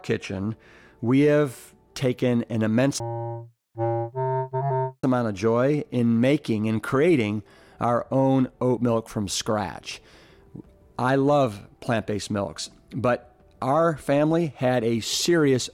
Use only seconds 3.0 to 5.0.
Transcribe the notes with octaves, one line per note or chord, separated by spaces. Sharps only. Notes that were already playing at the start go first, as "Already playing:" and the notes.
Already playing: A#2
A#2
C3
C3
C#3
C3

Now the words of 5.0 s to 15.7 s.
amount of joy in making and creating our own oat milk from scratch. I love plant based milks, but our family had a serious